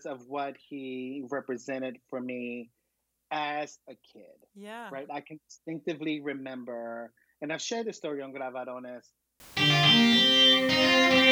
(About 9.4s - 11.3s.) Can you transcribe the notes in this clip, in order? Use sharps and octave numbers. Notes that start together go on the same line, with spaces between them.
D3 G4
F4
G4
A#3
C4
D#4
F4
G4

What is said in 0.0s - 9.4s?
of what he represented for me as a kid. Yeah. Right. I can distinctively remember, and I've shared this story on Gran Varones,